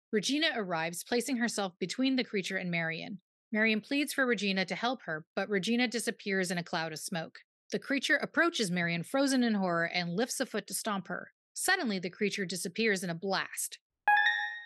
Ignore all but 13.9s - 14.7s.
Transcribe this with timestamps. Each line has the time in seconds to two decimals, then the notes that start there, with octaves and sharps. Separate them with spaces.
14.08 G#5
14.17 A6
14.26 A#6